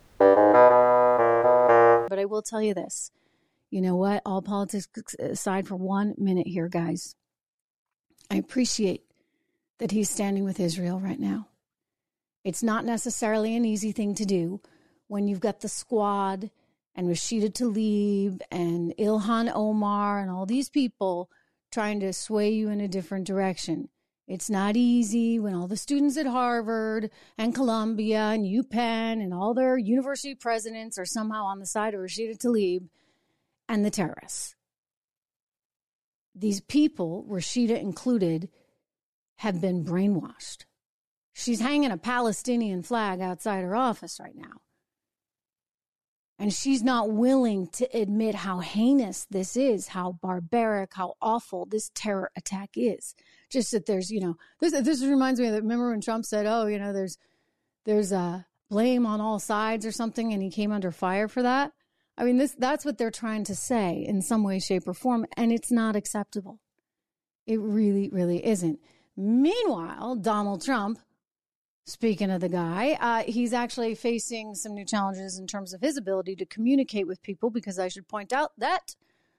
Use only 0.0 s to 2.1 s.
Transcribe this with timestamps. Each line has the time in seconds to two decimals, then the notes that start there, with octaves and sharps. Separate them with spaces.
0.20 G2
0.36 G#2
0.54 B2
0.70 B2
1.18 A#2
1.44 B2
1.68 A#2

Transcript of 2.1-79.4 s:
But I will tell you this you know what? All politics uh, aside for one minute here, guys. I appreciate that he's standing with Israel right now. It's not necessarily an easy thing to do when you've got the squad and Rashida Tlaib and Ilhan Omar and all these people trying to sway you in a different direction. It's not easy when all the students at Harvard and Columbia and UPenn and all their university presidents are somehow on the side of Rashida Tlaib and the terrorists. These people, Rashida included, have been brainwashed. She's hanging a Palestinian flag outside her office right now. And she's not willing to admit how heinous this is, how barbaric, how awful this terror attack is. Just that there's, you know, this this reminds me that. Remember when Trump said, "Oh, you know, there's there's a blame on all sides or something," and he came under fire for that. I mean, this that's what they're trying to say in some way, shape, or form, and it's not acceptable. It really, really isn't. Meanwhile, Donald Trump, speaking of the guy, uh, he's actually facing some new challenges in terms of his ability to communicate with people because I should point out that